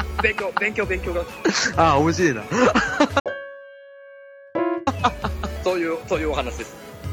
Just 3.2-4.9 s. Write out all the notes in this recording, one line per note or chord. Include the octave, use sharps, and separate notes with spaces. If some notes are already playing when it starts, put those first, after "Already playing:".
C#5 G6
E4 F4 C#5